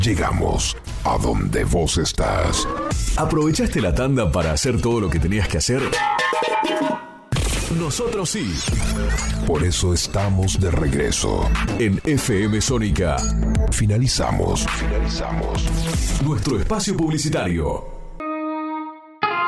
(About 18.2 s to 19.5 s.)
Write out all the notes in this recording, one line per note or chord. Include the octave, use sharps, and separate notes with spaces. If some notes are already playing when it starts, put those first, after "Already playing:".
Already playing: D#4
G#4
F4